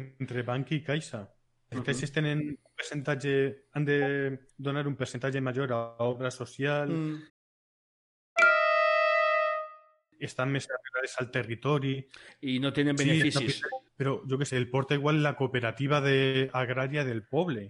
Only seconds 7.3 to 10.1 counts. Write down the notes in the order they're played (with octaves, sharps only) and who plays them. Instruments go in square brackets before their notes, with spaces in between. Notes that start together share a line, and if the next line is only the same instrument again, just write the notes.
[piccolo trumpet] D#5 [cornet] E5 [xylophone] F6 D7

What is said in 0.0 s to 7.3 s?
entre banc i caixa. Les caixes tenen percentatge, han de donar un percentatge major a obra social, Mm.